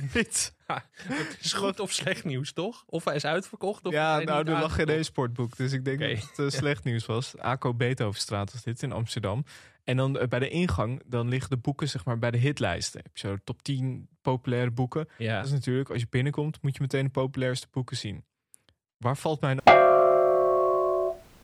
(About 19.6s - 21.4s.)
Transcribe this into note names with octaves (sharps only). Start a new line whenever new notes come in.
F#4 C5 D5 E5 F5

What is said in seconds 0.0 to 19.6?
niet. Het is goed of slecht nieuws, toch? Of hij is uitverkocht, of ja, nou, er lag geen één sportboek. Dus ik denk dat het eh, slecht nieuws was. ACO Beethovenstraat was dit in Amsterdam. En dan eh, bij de ingang, dan liggen de boeken zeg maar bij de hitlijsten. Heb je zo top 10 populaire boeken. Ja, Dat is natuurlijk, als je binnenkomt, moet je meteen de populairste boeken zien. Waar valt mijn